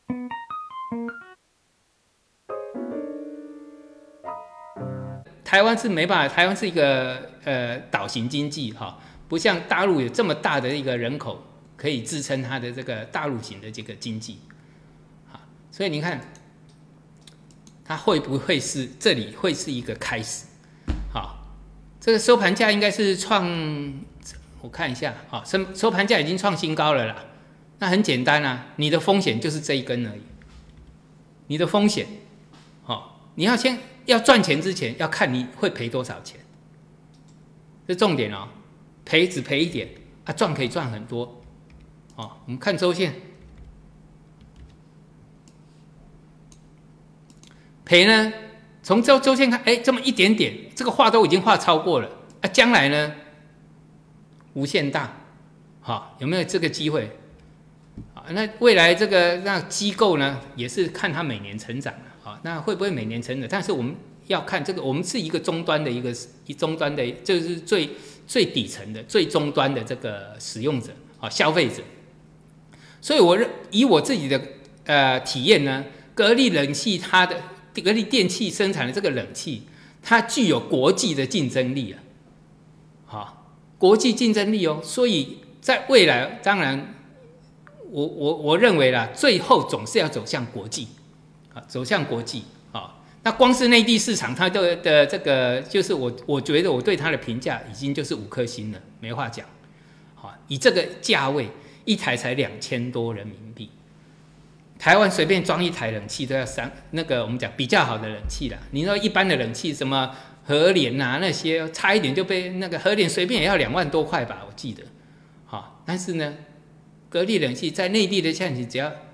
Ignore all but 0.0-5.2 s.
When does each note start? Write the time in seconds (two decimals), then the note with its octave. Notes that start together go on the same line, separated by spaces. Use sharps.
0.10 B3
0.31 A#5
0.50 D#6
0.70 C6
0.92 A#3
1.08 F6
1.21 F#4
2.49 G#4 C5 C#5 D#5 D#6
2.74 A#3 B3 C#4 E4 F#4
2.91 D4 D#4 A4 A#4 C#5
4.24 D#5 F5 A#5 B5 D#6
4.76 G2 C3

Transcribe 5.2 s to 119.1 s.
台湾是没办法，台湾是一个呃岛型经济哈，不像大陆有这么大的一个人口可以支撑它的这个大陆型的这个经济，啊，所以你看它会不会是这里会是一个开始？好，这个收盘价应该是创，我看一下，好，收收盘价已经创新高了啦。那很简单啊，你的风险就是这一根而已。你的风险，你要先要赚钱之前，要看你会赔多少钱，这重点哦。赔只赔一点，啊，赚可以赚很多，哦。我们看周线，赔呢，从周周线看，哎，这么一点点，这个画都已经画超过了，啊，将来呢，无限大，好，有没有这个机会？啊，那未来这个让机构呢，也是看它每年成长的，啊，那会不会每年成长？但是我们要看这个，我们是一个终端的一个一终端的，就是最最底层的最终端的这个使用者啊，消费者。所以我认以我自己的呃体验呢，格力冷气它的格力电器生产的这个冷气，它具有国际的竞争力啊，好，国际竞争力哦，所以在未来当然。我我我认为啦，最后总是要走向国际，啊，走向国际啊。那光是内地市场，它的的这个，就是我我觉得我对它的评价已经就是五颗星了，没话讲。好，以这个价位，一台才两千多人民币，台湾随便装一台冷气都要三，那个我们讲比较好的冷气啦。你说一般的冷气，什么和联啊那些，差一点就被那个和联随便也要两万多块吧，我记得。好，但是呢。格力冷气在内地的价钱只要